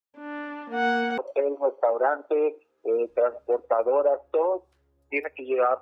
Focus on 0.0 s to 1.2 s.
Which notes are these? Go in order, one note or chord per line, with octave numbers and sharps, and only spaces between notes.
D4
A#3 F#5